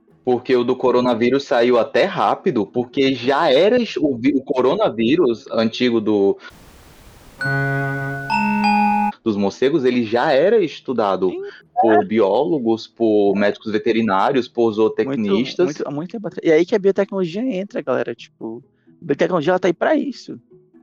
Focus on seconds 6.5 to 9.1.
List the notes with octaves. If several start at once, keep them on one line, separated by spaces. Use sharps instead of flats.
C#3 F#6
G#3 A5 A#5 E7
G#5